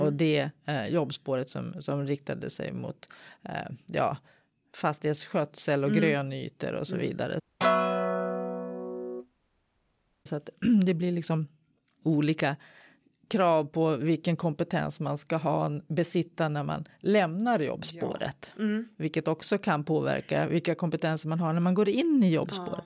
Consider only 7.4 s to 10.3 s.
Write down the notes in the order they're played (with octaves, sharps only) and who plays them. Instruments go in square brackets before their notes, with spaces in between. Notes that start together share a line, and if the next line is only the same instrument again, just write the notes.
[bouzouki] F#3 B3 B4 E5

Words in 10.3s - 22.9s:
Så att det blir liksom olika krav på vilken kompetens man ska ha, besitta när man lämnar jobbspåret. Ja. Mm. Vilket också kan påverka vilka kompetenser man har när man går in i jobbspåret.